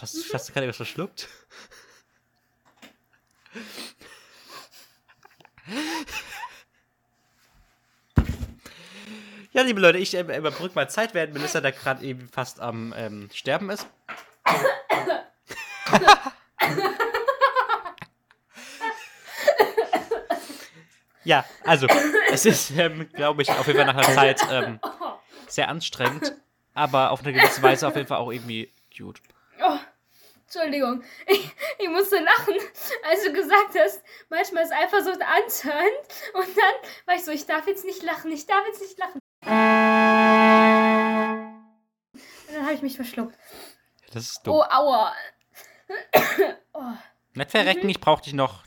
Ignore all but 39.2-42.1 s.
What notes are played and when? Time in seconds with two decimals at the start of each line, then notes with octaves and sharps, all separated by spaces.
39.47 A3 G#5